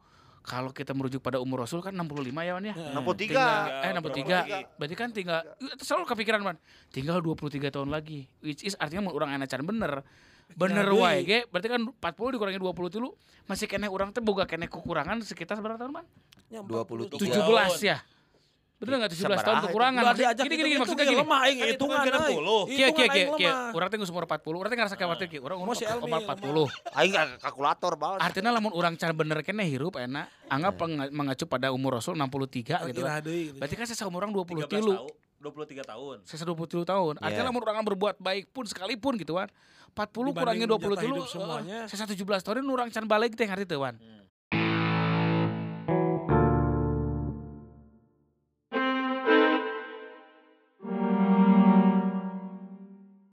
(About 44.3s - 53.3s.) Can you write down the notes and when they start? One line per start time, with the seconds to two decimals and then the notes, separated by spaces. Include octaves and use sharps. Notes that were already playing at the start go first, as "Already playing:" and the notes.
44.53 A2 E3
45.88 E3 F#3
46.29 D2 A#2 F4 A4
48.73 C4
49.25 C4 D#4 A4 B4 C5
50.86 F#3 G3 A#3